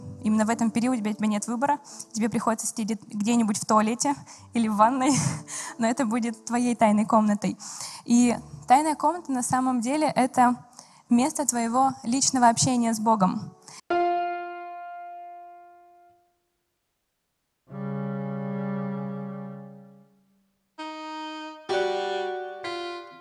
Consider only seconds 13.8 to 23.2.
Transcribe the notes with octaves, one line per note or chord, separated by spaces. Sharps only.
F4 F5
C#3 G3
D#4
G3 F#4 G4 D5 F#5
F4 B6